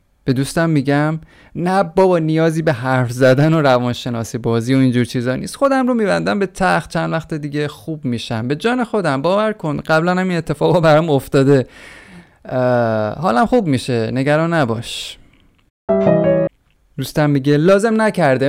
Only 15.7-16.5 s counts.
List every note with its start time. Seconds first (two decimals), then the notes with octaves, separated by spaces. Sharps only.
15.89 G3 E5
16.06 E3 D#5
16.24 C#5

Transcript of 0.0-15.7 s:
به دوستم میگم نه بابا نیازی به حرف زدن و روانشناسی بازی و اینجور چیزا نیست. خودم رو میبندم به تخت. چند وقت دیگه خوب میشم. به جان خودم باور کن. قبلا هم این اتفاقا برام افتاده. حالم خوب میشه. نگران نباش.